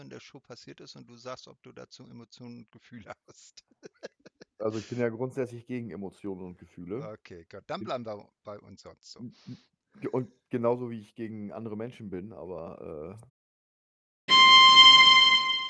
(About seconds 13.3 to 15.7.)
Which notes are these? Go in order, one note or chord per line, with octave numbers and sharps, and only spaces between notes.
C6